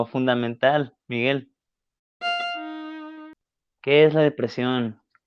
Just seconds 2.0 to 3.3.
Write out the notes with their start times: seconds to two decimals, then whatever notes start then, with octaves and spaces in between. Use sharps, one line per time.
2.22 F5
2.57 D#4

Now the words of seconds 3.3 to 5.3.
¿qué es la depresión?